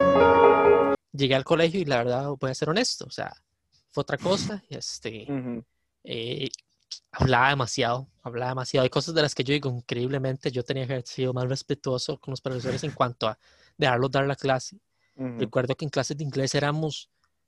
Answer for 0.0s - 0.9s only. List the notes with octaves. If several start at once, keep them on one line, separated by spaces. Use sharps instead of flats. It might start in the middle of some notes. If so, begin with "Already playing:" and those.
Already playing: F2 C#3 F#3 C#5
G#4
A#4
A#4
G#4
A#4
G#4
C#4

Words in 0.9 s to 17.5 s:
Llegué al colegio y la verdad, voy a ser honesto, o sea, fue otra cosa. Este, eh, hablaba demasiado, hablaba demasiado. Hay cosas de las que yo digo, increíblemente, yo tenía que haber sido más respetuoso con los profesores en cuanto a dejarlos dar la clase. Recuerdo que en clases de inglés éramos,